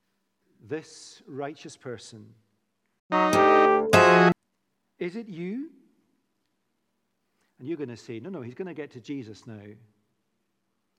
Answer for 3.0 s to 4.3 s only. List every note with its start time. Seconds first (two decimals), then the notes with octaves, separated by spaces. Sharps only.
3.12 F#3 D#4
3.33 D2 G4
3.93 F3 F#4 G#4 C5 D#5 E5